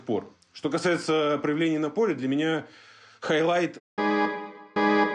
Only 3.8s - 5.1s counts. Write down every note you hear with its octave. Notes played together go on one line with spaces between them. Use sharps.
G#3 D#4 G#4 B4 D5
G#3 D#4 G#4 B4 D5